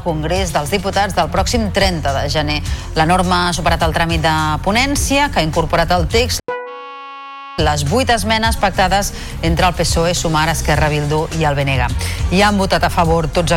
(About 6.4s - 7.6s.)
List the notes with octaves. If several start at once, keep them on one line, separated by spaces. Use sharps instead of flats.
B4
C#4